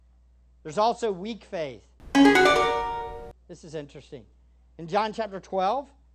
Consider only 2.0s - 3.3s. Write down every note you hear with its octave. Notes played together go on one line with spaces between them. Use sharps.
C#4
G#4
F#4
D5
A#4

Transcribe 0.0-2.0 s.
There's also weak faith.